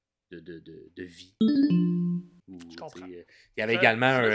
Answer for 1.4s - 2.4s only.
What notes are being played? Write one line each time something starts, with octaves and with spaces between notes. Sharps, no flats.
A3
D4
C#4
D4
F3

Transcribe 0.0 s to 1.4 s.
De, de, de, de vie.